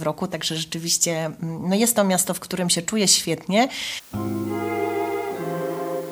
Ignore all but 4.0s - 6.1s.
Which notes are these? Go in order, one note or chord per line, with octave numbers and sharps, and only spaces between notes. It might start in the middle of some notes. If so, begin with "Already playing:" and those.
G#2 C3 E4 F4 C6
G#4 A#4 F5
E3 F3 C#4 G4 G#4 C5